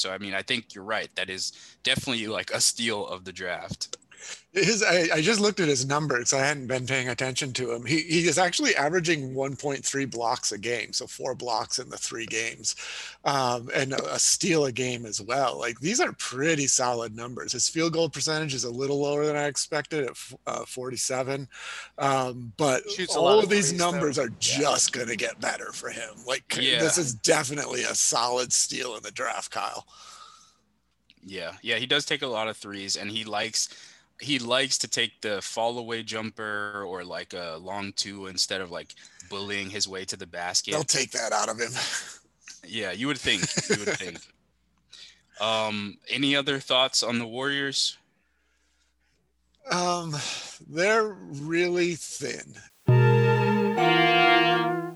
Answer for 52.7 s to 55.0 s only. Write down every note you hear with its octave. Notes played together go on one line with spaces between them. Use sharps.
B2 G#3 A#4 A5
E3 A#3 F4 F#5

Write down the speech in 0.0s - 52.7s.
So I mean, I think you're right. That is definitely like a steal of the draft. His, I, I just looked at his numbers. I hadn't been paying attention to him. He, he is actually averaging 1.3 blocks a game, so four blocks in the three games, um, and a, a steal a game as well. Like these are pretty solid numbers. His field goal percentage is a little lower than I expected at uh, 47, um, but all of of these threes, though. numbers are Yeah. just going to get better for him. Like Yeah. this is definitely a solid steal in the draft, Kyle. Yeah, yeah, he does take a lot of threes, and he likes he likes to take the fall away jumper or like a long two instead of like bullying his way to the basket. They'll take that out of him. Yeah, you would think. You would think. Um, any other thoughts on the Warriors? Um, they're really thin,